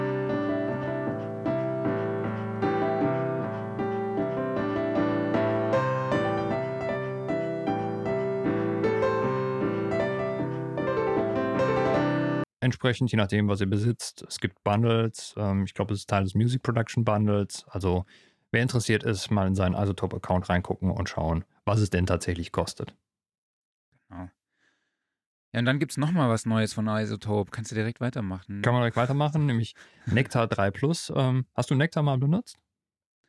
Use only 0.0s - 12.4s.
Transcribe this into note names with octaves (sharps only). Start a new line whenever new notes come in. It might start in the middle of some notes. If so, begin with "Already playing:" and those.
Already playing: C3 G3 D4
A2 G3 D4
E4
C3 G3 D4
D4
E4
A2 E3 G3
C3 G3 E4
A2 E3 G3
A2 G3
A2 E3 G3 G4
E4
C3 E3 G3 E4
A2 G3
A2 G3 G4
C3 E3 G3 E4
C4
A2 G3 D4
E4
A2 E3 G3 D4
A2 E3 G3 E4
C3 G3 C5
A2 E3 G3 D5
G5
G5
C3 G3 E5
E5
C3 G3 D5
C3 E3 G3 E5
A2 E3 G3 G5
C3 G3 E5
A2 E3 G3
A2 G3 A4
C5
C3 G3
A2 E3 G3
E5
C3 G3 D5
E5
C3 E3 G3
C3 E3 G3 D5
C5
A4
G4
A2 G3 E4
C4
C3 E3 G3 C5
A4
G4
E4
C3 E3 G3 D4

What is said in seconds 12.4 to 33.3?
entsprechend, je nachdem, was ihr besitzt. Es gibt Bundles. Ähm, ich glaube, es ist Teil des Music Production Bundles. Also, wer interessiert ist, mal in seinen Isotope-Account reingucken und schauen, was es denn tatsächlich kostet. Genau. Ja, und dann gibt es nochmal was Neues von Isotope. Kannst du direkt weitermachen? Kann man direkt weitermachen, nämlich Nectar 3 Plus. Ähm, hast du Nectar mal benutzt?